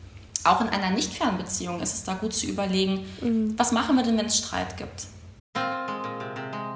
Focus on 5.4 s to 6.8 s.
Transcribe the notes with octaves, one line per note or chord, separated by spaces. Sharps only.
A#2 C4 F4
A#2
G#3
A#2
C3
C3
G#3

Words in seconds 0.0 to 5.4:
auch in einer Nicht-Fernbeziehung ist es da gut zu überlegen, mhm. was machen wir denn, wenn es Streit gibt?